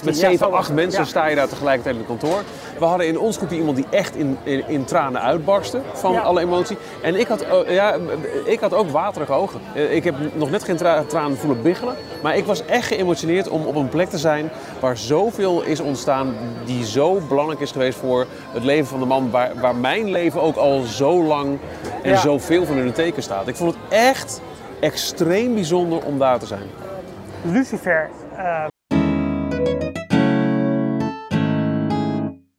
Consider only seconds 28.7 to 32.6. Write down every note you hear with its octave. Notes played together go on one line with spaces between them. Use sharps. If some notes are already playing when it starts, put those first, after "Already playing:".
E2 D#3 G#3 C#4 E4 A4
B4
C#5
D#5
E5
C#3 F#3 A3 C#4 E4 G#5
A4
G#2 D#3 A3 C#4 E4
G#4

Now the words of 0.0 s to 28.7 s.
met Ja, 7, zo was 8 het. mensen Ja. sta je daar tegelijkertijd in het kantoor. We hadden in ons groepje iemand die echt in, in, in tranen uitbarstte van alle emotie. En ik had, oh, ja, ik had ook waterige ogen. Eh, Ik heb nog net geen tra tranen voelen biggelen. Maar ik was echt geëmotioneerd om op een plek te zijn waar zoveel is ontstaan die zo belangrijk is geweest voor het leven van de man. Waar, waar mijn leven ook al zo lang en Ja. zoveel van in het teken staat. Ik vond het echt extreem bijzonder om daar te zijn. Lucifer ehm,